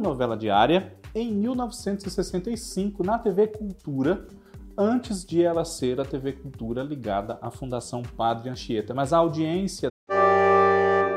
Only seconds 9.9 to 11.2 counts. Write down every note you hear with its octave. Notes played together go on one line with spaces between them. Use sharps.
F#2 G4 D5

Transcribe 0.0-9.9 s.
novela diária em 1965 na TV Cultura, antes de ela ser a TV Cultura ligada à Fundação Padre Anchieta. Mas a audiência